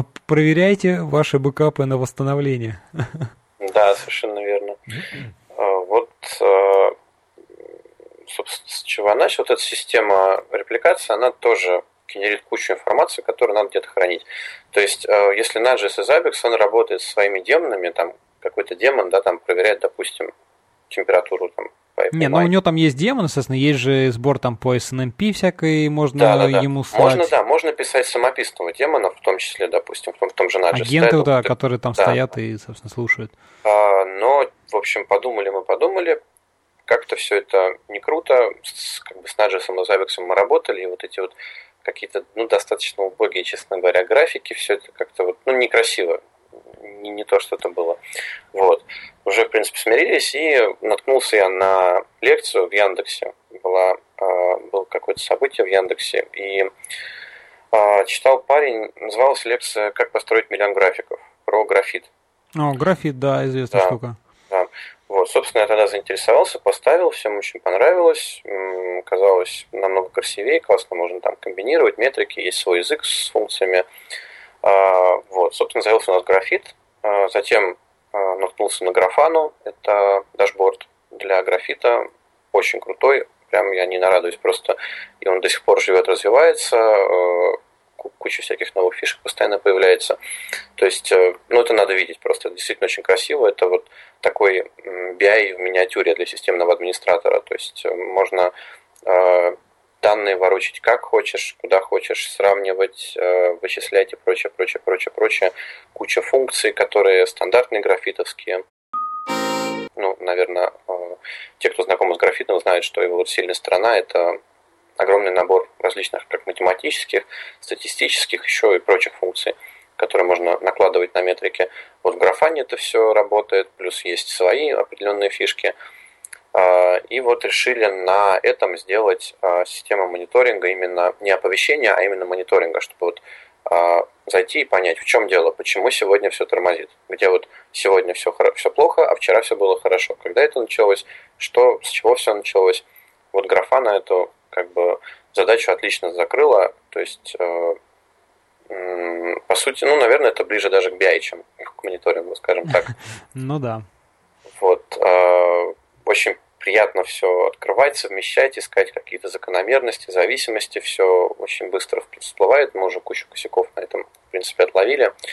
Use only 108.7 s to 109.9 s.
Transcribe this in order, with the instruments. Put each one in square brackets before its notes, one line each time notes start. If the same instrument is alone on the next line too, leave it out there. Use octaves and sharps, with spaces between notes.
[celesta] D#6
[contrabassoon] A1 [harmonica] C4 [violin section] A#4